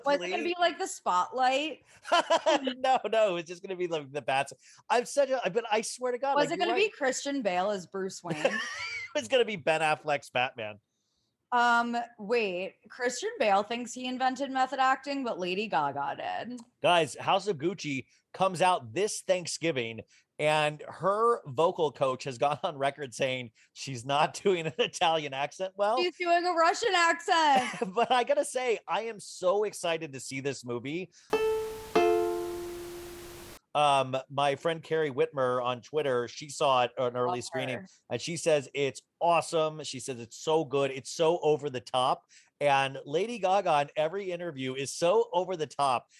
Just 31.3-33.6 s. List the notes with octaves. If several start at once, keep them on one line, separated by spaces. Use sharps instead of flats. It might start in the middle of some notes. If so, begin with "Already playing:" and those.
A4
F4 A4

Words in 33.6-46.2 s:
Um, my friend Carrie Whitmer on Twitter, she saw it on an early screening, and she says it's awesome. She says it's so good, it's so over the top. And Lady Gaga in every interview is so over the top.